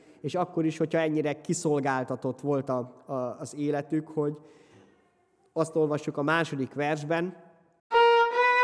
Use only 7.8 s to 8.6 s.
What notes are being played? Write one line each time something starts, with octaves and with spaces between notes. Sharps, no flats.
A#4
B4